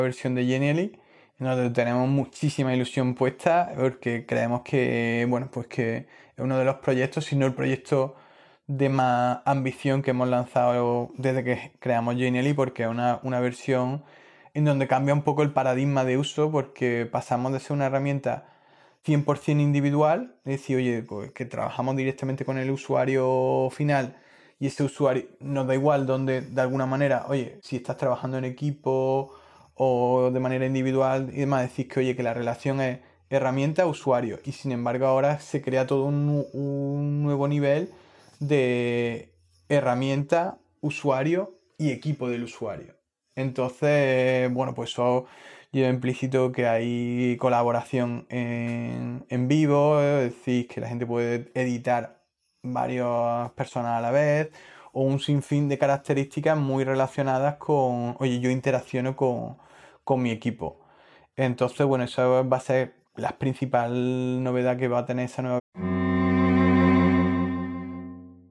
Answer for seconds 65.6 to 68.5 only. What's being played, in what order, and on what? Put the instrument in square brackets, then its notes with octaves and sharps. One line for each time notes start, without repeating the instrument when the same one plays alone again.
[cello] F#2 C4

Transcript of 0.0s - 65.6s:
versión de Genially, en donde tenemos muchísima ilusión puesta, porque creemos que, bueno, pues que es uno de los proyectos, si no el proyecto de más ambición que hemos lanzado desde que creamos Genially, porque es una, una versión en donde cambia un poco el paradigma de uso porque pasamos de ser una herramienta 100% individual, es decir, oye, pues que trabajamos directamente con el usuario final y ese usuario nos da igual donde, de alguna manera, oye, si estás trabajando en equipo o de manera individual y demás, decís que, oye, que la relación es herramienta-usuario y sin embargo ahora se crea todo un, nuevo nivel de herramienta, usuario y equipo del usuario. Entonces, bueno, pues eso lleva implícito que hay colaboración en, vivo, es decir, que la gente puede editar varias personas a la vez, o un sinfín de características muy relacionadas con, oye, yo interacciono con, con mi equipo. Entonces, bueno, eso va a ser la principal novedad que va a tener esa nueva